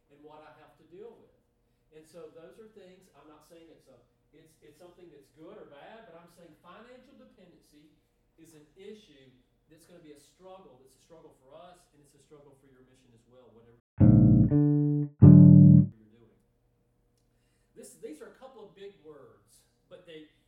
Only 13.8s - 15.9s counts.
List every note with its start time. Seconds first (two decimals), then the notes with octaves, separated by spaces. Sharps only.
14.00 A#1 G#2 C#3
14.51 D3
15.22 G#2 D3 F#3 G#3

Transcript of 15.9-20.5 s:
you're doing. This, these are a couple of big words, but they,